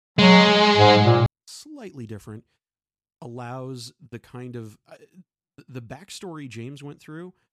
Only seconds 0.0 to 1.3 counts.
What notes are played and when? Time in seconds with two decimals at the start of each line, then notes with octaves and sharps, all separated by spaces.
0.19 F#3 G#3
0.76 G#2
1.04 A#2